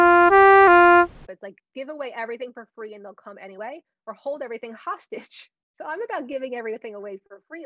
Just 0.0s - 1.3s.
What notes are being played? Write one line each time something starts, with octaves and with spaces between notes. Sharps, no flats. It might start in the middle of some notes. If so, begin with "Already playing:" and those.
Already playing: F4
G4
F4